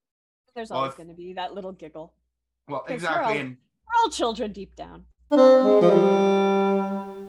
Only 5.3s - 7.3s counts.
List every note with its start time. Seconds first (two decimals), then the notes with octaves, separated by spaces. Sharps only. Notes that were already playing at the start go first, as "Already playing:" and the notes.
5.31 D4
5.36 C4
5.64 G#3
5.81 F3
5.90 G3